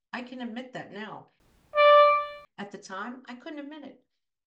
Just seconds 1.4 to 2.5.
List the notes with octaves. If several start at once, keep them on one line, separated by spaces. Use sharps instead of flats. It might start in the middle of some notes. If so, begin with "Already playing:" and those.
D5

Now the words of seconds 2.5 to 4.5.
At the time, I couldn't admit it.